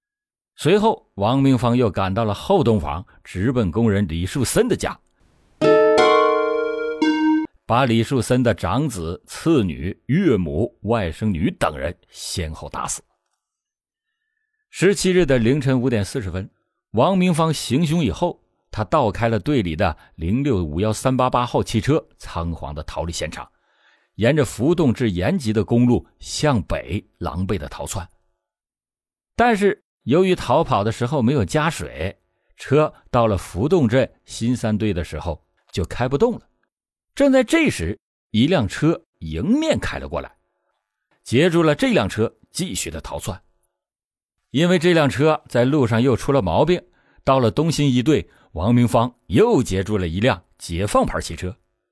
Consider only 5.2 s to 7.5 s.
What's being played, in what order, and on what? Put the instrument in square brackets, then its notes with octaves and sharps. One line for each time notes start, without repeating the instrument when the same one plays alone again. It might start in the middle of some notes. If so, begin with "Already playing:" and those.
[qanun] D#4 A4
[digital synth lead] A#4 [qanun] F#5 C6 C#6
[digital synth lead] D#4